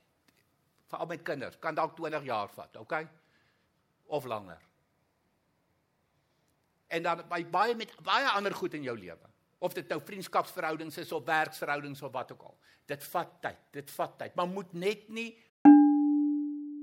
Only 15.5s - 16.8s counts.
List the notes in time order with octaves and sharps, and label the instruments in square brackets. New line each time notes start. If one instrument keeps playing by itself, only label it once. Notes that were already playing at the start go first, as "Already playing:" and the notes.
[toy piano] D4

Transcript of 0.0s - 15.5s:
vir al my kinders kan dalk 20 jaar vat, okay? Of langer. En dan by baie met baie ander goed in jou lewe. Of dit nou vriendskapsverhoudings is of werksverhoudings of wat ook al. Dit vat tyd. Dit vat tyd, maar moet net nie